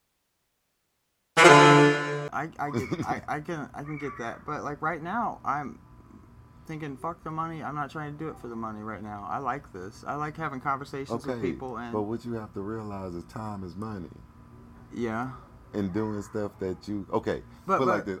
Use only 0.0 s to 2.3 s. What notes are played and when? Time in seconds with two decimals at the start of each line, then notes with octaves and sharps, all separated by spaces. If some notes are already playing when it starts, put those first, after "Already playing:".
1.37 E3
1.43 F3
1.48 D3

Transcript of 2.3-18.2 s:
I, I get I, I can I can get that, but like right now I'm thinking fuck the money. I'm not trying to do it for the money right now. I like this. I like having conversations Okay, with people and but what you have to realize is time is money. yeah. And doing stuff that you okay, But, but like this.